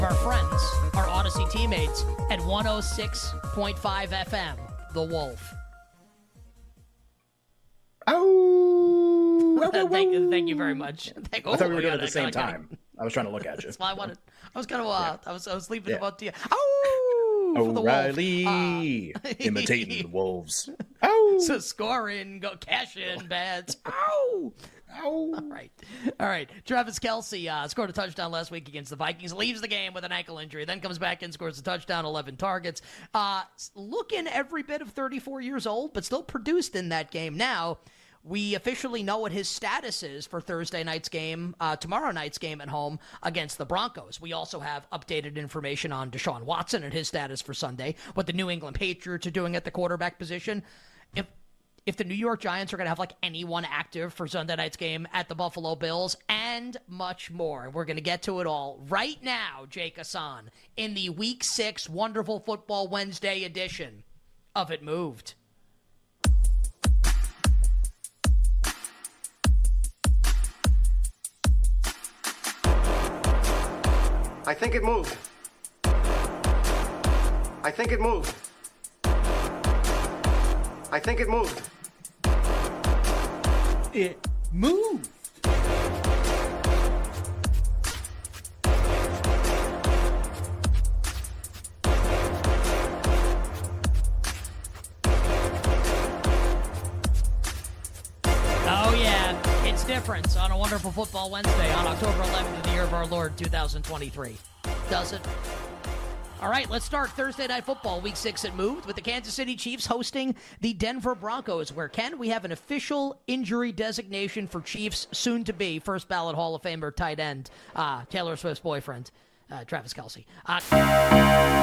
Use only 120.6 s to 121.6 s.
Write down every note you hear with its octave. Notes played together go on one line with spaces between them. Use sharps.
C#2
C#2